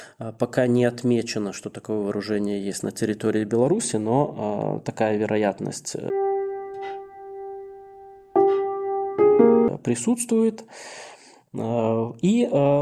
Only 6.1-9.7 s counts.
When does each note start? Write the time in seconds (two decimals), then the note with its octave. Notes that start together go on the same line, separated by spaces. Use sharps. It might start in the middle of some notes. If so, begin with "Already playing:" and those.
Already playing: G4
8.36 G4
9.18 G#4
9.39 A#3